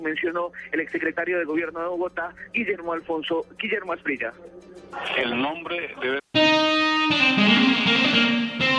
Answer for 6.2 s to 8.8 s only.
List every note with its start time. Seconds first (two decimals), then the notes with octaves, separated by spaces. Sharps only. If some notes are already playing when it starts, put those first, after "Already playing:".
6.35 D#4
7.11 D4
7.20 C4
7.38 G#3
7.48 A#3
7.57 C4
7.67 A#3
7.76 G#3
7.86 A#3
7.95 C4
8.04 D4
8.14 A#3
8.61 C4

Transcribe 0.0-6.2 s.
mencionó el exsecretario de Gobierno de Bogotá, Guillermo Alfonso, Guillermo Asprilla. El nombre debe